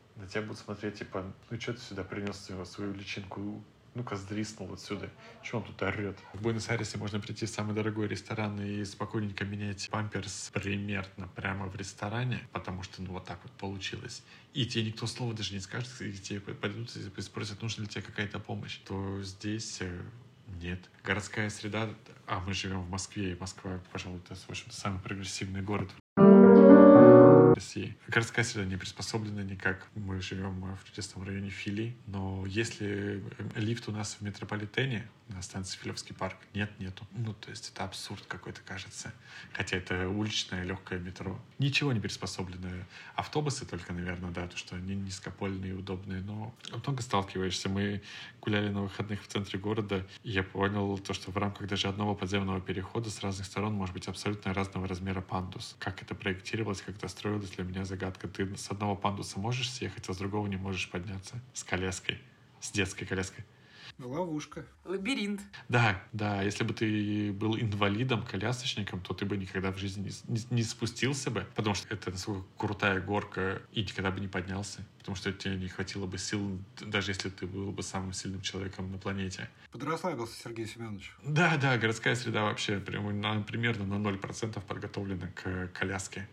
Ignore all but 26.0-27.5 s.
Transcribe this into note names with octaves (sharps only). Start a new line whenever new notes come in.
G3 A3
A#3
A#3
C#4
C#4 D4
B2
D#3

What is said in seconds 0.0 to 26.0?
на тебя будут смотреть, типа, ну что ты сюда принес свою личинку ну-ка сдриснул отсюда. Че он тут орет? В Буэнос-Айресе можно прийти в самый дорогой ресторан и спокойненько менять памперс примерно прямо в ресторане, потому что ну вот так вот получилось. И тебе никто слова даже не скажет, и тебе пойдут и спросят, нужна ли тебе какая-то помощь. То здесь э, нет. Городская среда, а мы живем в Москве, и Москва, пожалуй, это, в общем-то, самый прогрессивный город в